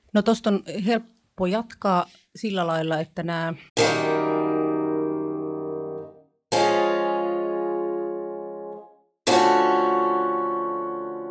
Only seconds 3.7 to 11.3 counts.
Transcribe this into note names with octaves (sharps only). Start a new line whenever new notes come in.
F#2 D#3 G3 A#3
F3 G#3 C#4 F4 G#4
D3 F3 A3 C#4 F#4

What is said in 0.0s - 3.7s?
No tuosta on helppo jatkaa sillä lailla, että nämä,